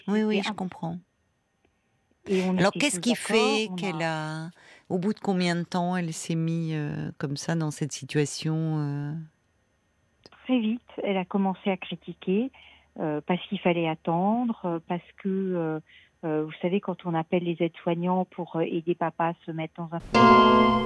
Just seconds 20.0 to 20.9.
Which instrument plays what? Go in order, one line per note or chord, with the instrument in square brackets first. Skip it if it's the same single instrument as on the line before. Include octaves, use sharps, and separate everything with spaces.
[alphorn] B2 [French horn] A3 [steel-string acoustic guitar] A#3 [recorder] C6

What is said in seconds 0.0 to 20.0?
Oui, oui, je comprends. Et on Alors, qu'est-ce qui fait qu'elle a, au bout de combien de temps, elle s'est mise euh, comme ça dans cette situation euh, très vite, elle a commencé à critiquer euh, parce qu'il fallait attendre, parce que vous savez quand on appelle les aides-soignants pour aider papa à se mettre dans un